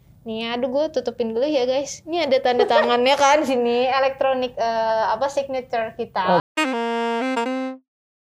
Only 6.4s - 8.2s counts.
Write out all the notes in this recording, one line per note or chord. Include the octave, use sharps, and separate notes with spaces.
D#4
C4
A#3
C4
A#3
C4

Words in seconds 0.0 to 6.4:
Nih, aduh gue tutupin dulu ya guys. Ini ada tanda tangannya kan sini, elektronik eh, apa signature kita.